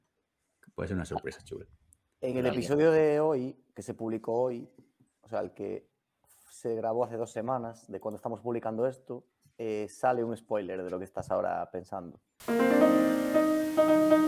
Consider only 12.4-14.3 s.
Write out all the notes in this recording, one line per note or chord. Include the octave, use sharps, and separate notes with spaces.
A#3
C4
D4
D#4
D#4
D#4
D#4
D#4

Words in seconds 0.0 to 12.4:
Puede ser una sorpresa chula. En el episodio de hoy, que se publicó hoy, o sea, el que se grabó hace dos semanas, de cuando estamos publicando esto, eh, sale un spoiler de lo que estás ahora pensando.